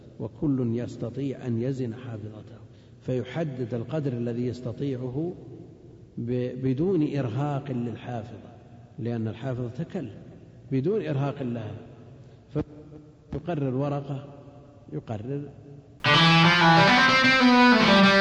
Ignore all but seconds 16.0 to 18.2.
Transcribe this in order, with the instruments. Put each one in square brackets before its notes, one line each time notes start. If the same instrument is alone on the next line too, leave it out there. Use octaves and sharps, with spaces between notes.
[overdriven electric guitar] D3
E3
F3
E3
G3
B3
C4
C4
C4
B3
A3
F3
G3
G3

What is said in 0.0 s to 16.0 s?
وكل يستطيع أن يزن حافظته. فيحدد القدر الذي يستطيعه بدون إرهاق للحافظة لأن الحافظ تكل بدون إرهاق لها. فيقرر ورقة يقرر